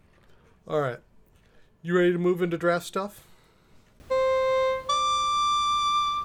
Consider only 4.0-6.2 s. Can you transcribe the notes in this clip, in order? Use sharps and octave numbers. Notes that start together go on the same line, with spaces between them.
C5
D6